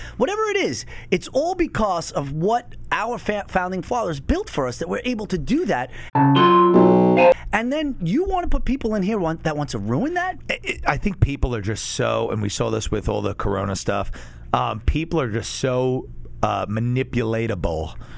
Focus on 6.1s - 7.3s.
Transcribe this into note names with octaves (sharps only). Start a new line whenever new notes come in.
C#3 A5
F#3 F4 A4 C6
B1
C5 F5 G#5 A5